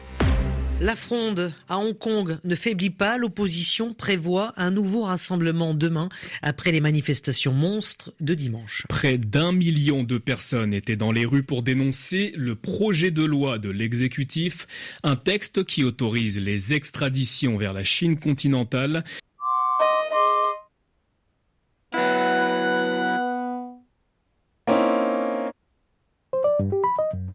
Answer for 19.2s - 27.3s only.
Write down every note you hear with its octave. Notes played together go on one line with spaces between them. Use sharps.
F#5 C6 D6
D#5
G#4 D#5 C6 D6
F#3 B3 E4 B4 F#5
A#3 C4 C#4 D#4 E4
C5
D5
G2
G4
B5
D#5
F#2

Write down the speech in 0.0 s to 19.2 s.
La fronde à Hong Kong ne faiblit pas. L'opposition prévoit un nouveau rassemblement demain après les manifestations monstres de dimanche. Près d'un million de personnes étaient dans les rues pour dénoncer le projet de loi de l'exécutif, un texte qui autorise les extraditions vers la Chine continentale,